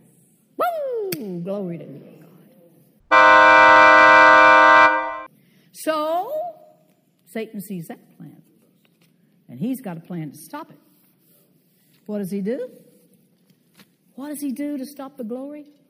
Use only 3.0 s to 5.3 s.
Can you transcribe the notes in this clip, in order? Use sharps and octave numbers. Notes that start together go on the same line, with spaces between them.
D#4 C5 E5 G5 D6 F#6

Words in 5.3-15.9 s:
So, Satan sees that plan, and he's got a plan to stop it. What does he do? What does he do to stop the glory?